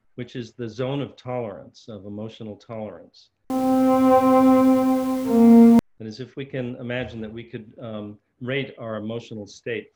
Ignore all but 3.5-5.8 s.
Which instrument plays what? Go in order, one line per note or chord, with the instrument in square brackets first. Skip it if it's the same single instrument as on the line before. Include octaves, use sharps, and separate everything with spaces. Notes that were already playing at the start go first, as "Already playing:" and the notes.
Already playing: [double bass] C4
A#3